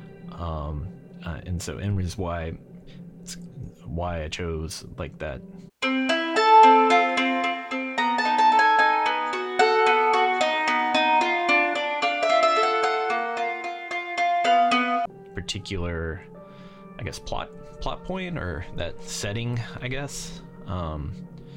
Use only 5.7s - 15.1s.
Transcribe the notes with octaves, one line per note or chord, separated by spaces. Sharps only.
C4
E4
A4 A5
C4
F4
C4
C4
C4
B3 A#5
A5
D#4
A5
A4
G#5
D#4 G#5
B3
F#4
A4 F#5
B3
F#4
D#4
B3
D#4
F4
D4
D4
D4 F5
E5
F4
E5
A4
F#5
F4 F#5
A#3
F4
F4
F4
F4
B3 F5
B3